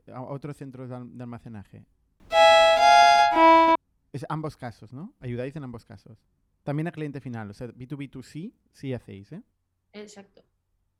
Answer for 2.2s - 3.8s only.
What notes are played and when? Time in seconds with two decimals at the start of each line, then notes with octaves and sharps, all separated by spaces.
2.33 E5 G#5
2.79 F5 G#5
3.34 E4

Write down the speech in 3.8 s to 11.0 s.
Es ambos casos, ¿no? Ayudáis en ambos casos. También a cliente final, o sea, B2B2C sí hacéis, ¿eh? Exacto.